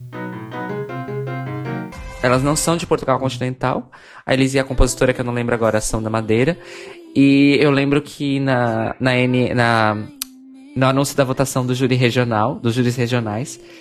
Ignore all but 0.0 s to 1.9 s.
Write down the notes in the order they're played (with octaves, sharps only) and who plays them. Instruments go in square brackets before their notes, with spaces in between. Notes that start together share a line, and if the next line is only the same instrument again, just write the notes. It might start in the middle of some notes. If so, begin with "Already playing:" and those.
Already playing: [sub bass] B2
[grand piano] F#3 B3 D#4
A2
F#3 B3 D#4
[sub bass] C3 [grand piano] G#3
[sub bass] C#3
[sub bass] C3 [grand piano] C4 F4
[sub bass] B2
[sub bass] C3 [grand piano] G#3
[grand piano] C4 F4
G#2
D#3 F#3 A#3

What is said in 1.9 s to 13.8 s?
Elas não são de Portugal continental. A Elise e a compositora, que eu não lembro agora, são da Madeira. E eu lembro que na, na, N, na no anúncio da votação do júri regional, dos júris regionais